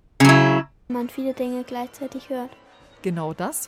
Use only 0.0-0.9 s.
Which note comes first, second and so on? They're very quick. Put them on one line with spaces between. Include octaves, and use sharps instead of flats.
C#3 F#3 E4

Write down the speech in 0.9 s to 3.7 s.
man viele Dinge gleichzeitig hört. Genau das